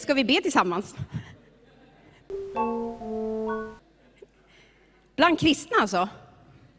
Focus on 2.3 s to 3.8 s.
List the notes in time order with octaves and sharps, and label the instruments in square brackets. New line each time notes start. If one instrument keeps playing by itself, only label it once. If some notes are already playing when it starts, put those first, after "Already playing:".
Already playing: [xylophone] G4
[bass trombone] A#3 [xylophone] C5 F5 A5 C#6
[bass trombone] A3 [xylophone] F5
[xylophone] A#5 C#6 F#6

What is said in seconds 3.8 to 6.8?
Bland kristna alltså.